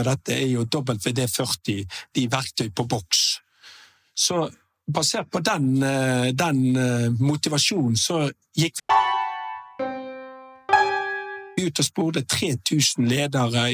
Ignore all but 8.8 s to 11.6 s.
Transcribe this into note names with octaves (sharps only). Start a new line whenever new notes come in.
F#5 G5 A5 B5 C#6
C4
G4 G#5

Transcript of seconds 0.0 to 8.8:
med dette, er jo WD40, de verktøy på boks. Så basert på den, eh, den, eh, motivasjonen så gikk